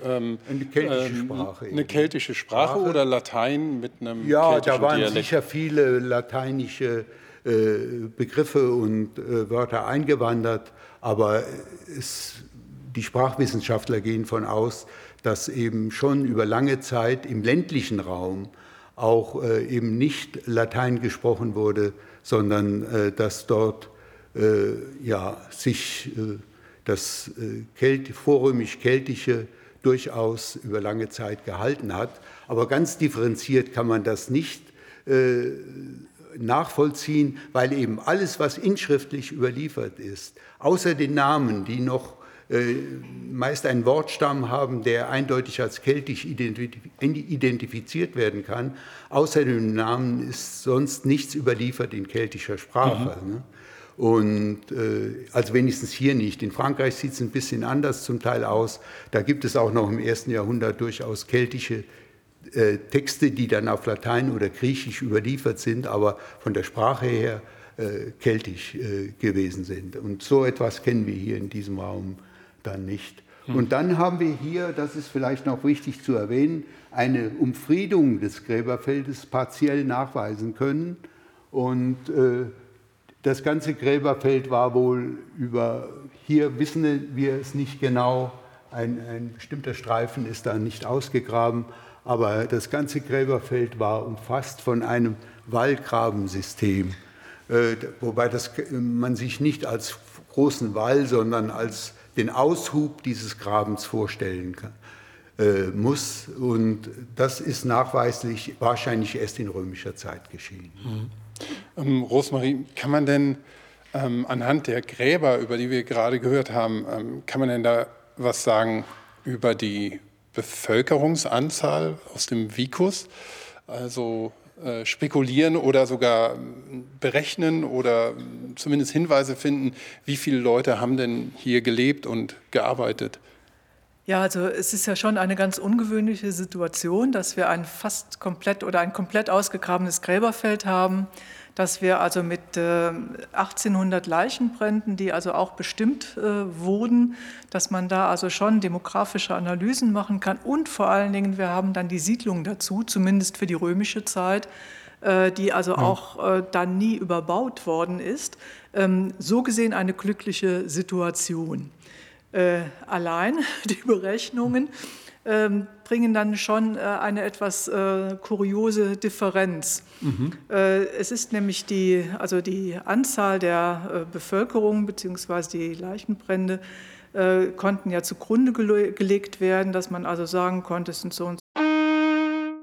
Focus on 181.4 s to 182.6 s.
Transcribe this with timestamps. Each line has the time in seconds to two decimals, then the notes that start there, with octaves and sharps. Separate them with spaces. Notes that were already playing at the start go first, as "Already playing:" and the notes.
181.55 D#4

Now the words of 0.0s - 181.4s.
Ähm, eine keltische ähm, Sprache. Eine keltische Sprache, Sprache, oder Latein mit einem ja, keltischen Dialekt? Ja, da waren Dialekt. sicher viele lateinische äh, Begriffe und äh, Wörter eingewandert, aber es die Sprachwissenschaftler gehen von aus, dass eben schon über lange Zeit im ländlichen Raum auch äh, eben nicht Latein gesprochen wurde, sondern äh, dass dort äh, ja, sich das äh, Kelt, vorrömisch-keltische durchaus über lange Zeit gehalten hat. Aber ganz differenziert kann man das nicht äh, nachvollziehen, weil eben alles, was inschriftlich überliefert ist, außer den Namen, die noch äh, meist einen Wortstamm haben, der eindeutig als keltisch identifiziert werden kann. Außer dem Namen ist sonst nichts überliefert in keltischer Sprache. Mhm. Ne? Und äh, also wenigstens hier nicht. In Frankreich sieht es ein bisschen anders zum Teil aus. Da gibt es auch noch im ersten Jahrhundert durchaus keltische äh, Texte, die dann auf Latein oder Griechisch überliefert sind, aber von der Sprache her äh, keltisch äh, gewesen sind. Und so etwas kennen wir hier in diesem Raum dann nicht. Hm. Und dann haben wir hier, das ist vielleicht noch wichtig zu erwähnen, eine Umfriedung des Gräberfeldes partiell nachweisen können. Und äh, das ganze Gräberfeld war wohl über, hier wissen wir es nicht genau, ein, ein bestimmter Streifen ist da nicht ausgegraben, aber das ganze Gräberfeld war umfasst von einem Wallgrabensystem, äh, wobei das, man sich nicht als großen Wall, sondern als den Aushub dieses Grabens vorstellen kann, äh, muss. Und das ist nachweislich wahrscheinlich erst in römischer Zeit geschehen. Mhm. Ähm, Rosmarie, kann man denn ähm, anhand der Gräber, über die wir gerade gehört haben, ähm, kann man denn da was sagen über die Bevölkerungsanzahl aus dem Vicus? Also äh, spekulieren oder sogar ähm, berechnen oder ähm, zumindest Hinweise finden, wie viele Leute haben denn hier gelebt und gearbeitet? Ja, also es ist ja schon eine ganz ungewöhnliche Situation, dass wir ein fast komplett oder ein komplett ausgegrabenes Gräberfeld haben, dass wir also mit äh, 1800 Leichenbränden, die also auch bestimmt äh, wurden, dass man da also schon demografische Analysen machen kann und vor allen Dingen wir haben dann die Siedlung dazu, zumindest für die römische Zeit, äh, die also ja. auch äh, dann nie überbaut worden ist. Ähm, so gesehen eine glückliche Situation äh, allein. Die Berechnungen ähm, bringen dann schon äh, eine etwas äh, kuriose Differenz. Mhm. Äh, es ist nämlich die, also die Anzahl der äh, Bevölkerung bzw. die Leichenbrände äh, konnten ja zugrunde gelegt werden, dass man also sagen konnte, es sind so und